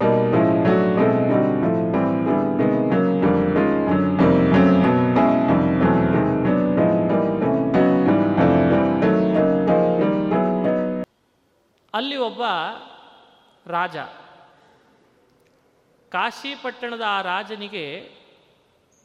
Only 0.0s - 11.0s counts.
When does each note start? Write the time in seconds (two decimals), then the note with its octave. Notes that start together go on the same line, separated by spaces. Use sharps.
0.01 B2 G3 A#3 D#4
0.33 A2 F3 G#3 C#4 E4
0.65 F#3 A3 D4 F#4
0.97 B2 G#3 C4 E4 A4
1.29 D3 G3 C4 D#4 F#4
1.61 A2 F3 A3
1.94 A2 E3 G3 C4
2.26 D3 G3 B3 E4 G#4
2.59 C3 D#3 G#3 B3
2.90 C#3 F#3 A#3
3.22 F2 D3 G3 A#3
3.55 D#3 G#3 C#4 F4
3.87 F#2 D3 F#3
4.19 F2 C3 D#3 G3 A#3
4.51 F#2 C#3 F#3 A3 C4
4.84 B2 F#3 B3
5.16 B2 G#3 C#4 E4 G#4
5.48 F2 C3 D#3 G3
5.80 E2 B2 F#3 A3 C4
6.13 C3 D#3 G#3 C4
6.45 F#3 B3 D4
6.77 A2 F3 G#3 B3 D#4
7.09 E3 G3 A#3 D#4
7.41 C3 E3 A3 C#4
7.74 C#3 F#3 B3 D#4 F#4
8.06 G#2 E3 G3
8.37 F2 C3 E3 A3 D4
8.70 E3 G3 C4
9.02 D#3 F#3 A3
9.34 C#3 F#3 A#3 D#4
9.67 F3 A#3 D#4 G#4
9.99 D#3 G3 A#3
10.31 F#3 B3 E4 G#4
10.64 F#3 B3 D#4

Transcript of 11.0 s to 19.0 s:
ಅಲ್ಲಿ ಒಬ್ಬ ರಾಜ. ಕಾಶಿ ಪಟ್ಟಣದ ಆ ರಾಜನಿಗೆ